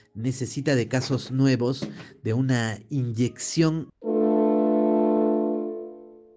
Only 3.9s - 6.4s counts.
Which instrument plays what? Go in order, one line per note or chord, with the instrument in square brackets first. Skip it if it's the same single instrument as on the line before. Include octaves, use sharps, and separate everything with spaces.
[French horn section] A3 D4 F4 A4 B4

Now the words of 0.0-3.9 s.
necesita de casos nuevos, de una inyección